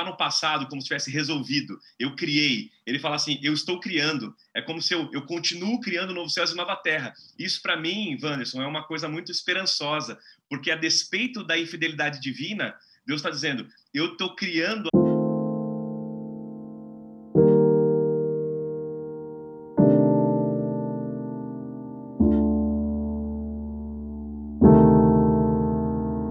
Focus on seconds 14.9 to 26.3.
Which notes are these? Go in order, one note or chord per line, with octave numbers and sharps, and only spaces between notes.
D#3 A3 C4 F4
D#3 G3 A#3
C3 D#3 A3 D4
D2 D3 A3 D4 F4
D2 C3 D#3 A3